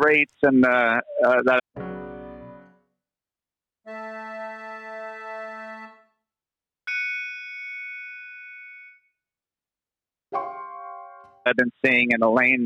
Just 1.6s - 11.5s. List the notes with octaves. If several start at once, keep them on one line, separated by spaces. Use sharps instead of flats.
B1 C#3 F#3 B3 D5
A3 E5 A5
F#6 C#7 D#7
G4 C#5 F5 G5 C6 C#6